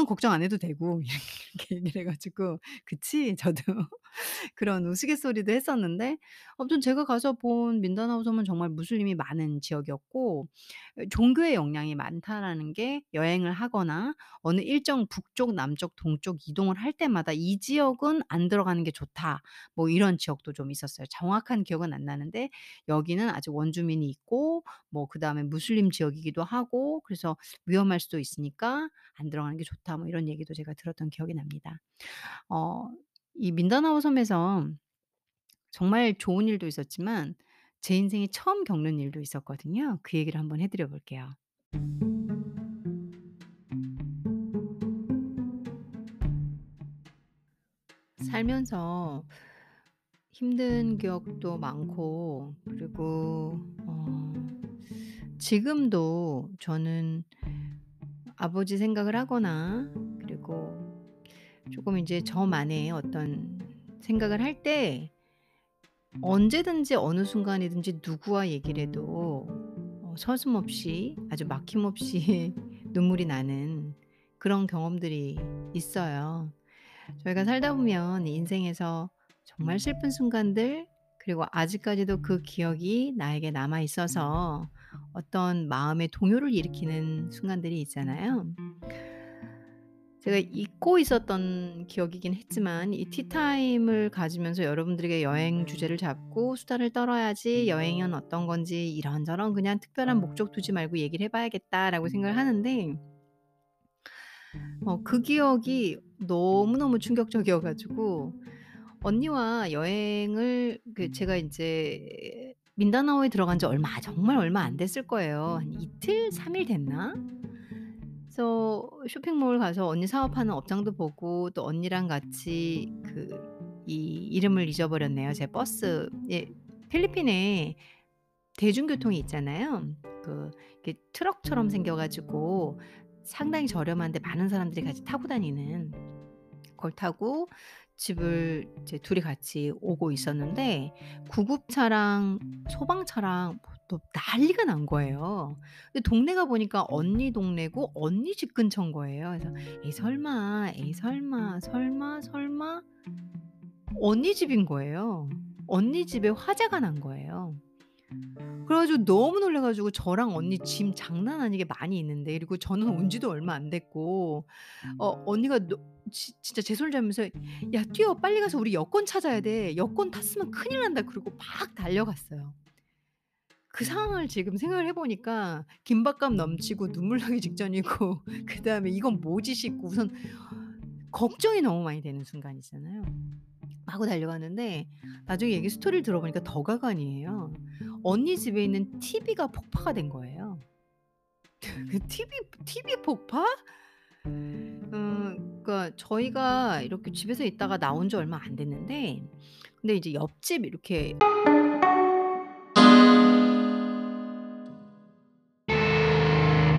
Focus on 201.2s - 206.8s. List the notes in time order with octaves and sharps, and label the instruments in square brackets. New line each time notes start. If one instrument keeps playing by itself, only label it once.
[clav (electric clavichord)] G#4
D4
F#4
[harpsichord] G#3 B3 D4 F4
[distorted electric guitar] D#2 A4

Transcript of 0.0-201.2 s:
걱정 안 해도 되고." 이렇게 얘기를 해 가지고 "그치?" 저도 그런 우스갯소리도 했었는데 아무튼 제가 가서 본 민다나오 섬은 정말 무슬림이 많은 지역이었고 어 '종교의 영향이 많다.'라는 게 여행을 하거나 어느 일정 북쪽, 남쪽, 동쪽 이동을 할 때마다 '이 지역은 안 들어가는 게 좋다.' 뭐 이런 지역도 좀 있었어요. 정확한 기억은 안 나는데 여기는 아직 원주민이 있고 뭐 그다음에 무슬림 지역이기도 하고 그래서 위험할 수도 있으니까 "안 들어가는 게 좋다." 뭐 이런 얘기도 제가 들었던 기억이 납니다. 어이 민다나오 섬에서 정말 좋은 일도 있었지만 제 인생에 처음 겪는 일도 있었거든요. 그 얘기를 한번 해 드려 볼게요. 살면서 힘든 기억도 많고 그리고 어 지금도 저는 아버지 생각을 하거나 그리고 쪼금 인제 저만의 어떤 생각을 할때 언제든지 어느 순간이든지 누구와 얘기를 해도 어 서슴없이 아주 막힘없이 눈물이 나는 그런 경험들이 있어요. 저희가 살다 보면 인생에서 정말 슬픈 순간들 그리고 아직까지도 그 기억이 나에게 남아 있어서 어떤 마음의 동요를 일으키는 순간들이 있잖아요. 제가 잊고 있었던 기억이긴 했지만 이 티타임을 가지면서 여러분들에게 여행 주제를 잡고 "수다를 떨어야지. 여행은 어떤 건지 이런저런 그냥 특별한 목적 두지 말고 얘기를 해 봐야겠다."라고 생각을 하는데 어그 기억이 너무너무 충격적이어 가지고 언니와 여행을 그 제가 인제 민다나오에 들어간 지 얼마 정말 얼마 안 됐을 거예요. 한 이틀, 3일 됐나? 그래서 쇼핑몰 가서 언니 사업하는 업장도 보고 또 언니랑 같이 그이 이름을 잊어버렸네요. 제 버스 예 필리핀에 대중교통이 있잖아요. 그 트럭처럼 생겨 가지고 상당히 저렴한데 많은 사람들이 같이 타고 다니는 그걸 타고 집을 이제 둘이 같이 오고 있었는데 구급차랑 소방차랑 뭐또 난리가 난 거예요. 근데 동네가 보니까 언니 동네고 언니 집 근처인 거예요. 그래서 '에이 설마, 에이 설마, 설마, 설마' 언니 집인 거예요. 언니 집에 화재가 난 거예요. 그래 가지고 너무 놀라 가지고 저랑 언니 짐 장난 아니게 많이 있는데 그리고 저는 온 지도 얼마 안 됐고 어 언니가 노지 진짜 제 손을 잡으면서 "야 뛰어. 빨리 가서 우리 여권 찾아야 돼. 여권 탔으면 큰일 난다." 그러고 막 달려갔어요. 그 상황을 지금 생각을 해 보니까 긴박감 넘치고 눈물 나기 직전이고 그 다음에 '이건 뭐지?' 싶고 우선 걱정이 너무 많이 되는 순간 있잖아요. 마구 달려가는데 나중에 얘기 스토리를 들어보니까 더 가관이에요. 언니 집에 있는 TV가 폭파가 된 거예요. 그 TV TV 폭파? 음 그러니까 저희가 이렇게 집에서 있다가 나온 지 얼마 안 됐는데 근데 이제 옆집 이렇게